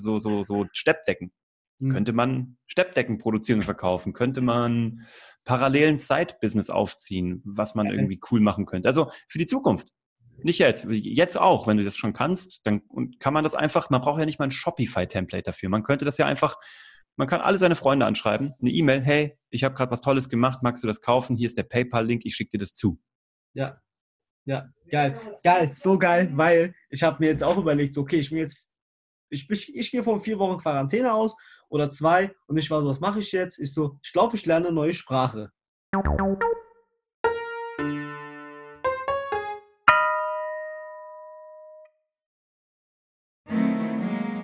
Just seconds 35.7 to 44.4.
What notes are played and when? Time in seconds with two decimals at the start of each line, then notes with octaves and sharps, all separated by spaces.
35.93 G3
36.05 D2
36.19 G3
36.41 A#4
37.24 A#4
37.79 D3
38.84 C5
39.08 C#5
39.32 G#4
39.88 D#5 B5 D#6 F6
43.50 D#3 F#3 A3 B3 C4 E4
43.97 F#3 G#3 A#3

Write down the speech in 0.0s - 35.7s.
so so so Steppdecken. Mhm. Könnte man Steppdecken produzieren und verkaufen? Könnte man parallelen Side-Business aufziehen, was man irgendwie cool machen könnte? Also für die Zukunft. Nicht jetzt, jetzt auch, wenn du das schon kannst, dann kann man das einfach, man braucht ja nicht mal ein Shopify-Template dafür. Man könnte das ja einfach, man kann alle seine Freunde anschreiben, eine E-Mail, hey, ich habe gerade was Tolles gemacht, magst du das kaufen? Hier ist der PayPal-Link, ich schicke dir das zu. Ja, ja, geil, geil, so geil, weil ich habe mir jetzt auch überlegt, okay, ich bin jetzt, ich, ich, ich gehe von vier Wochen Quarantäne aus oder zwei und ich war so, was mache ich jetzt? Ich so, ich glaube, ich lerne eine neue Sprache.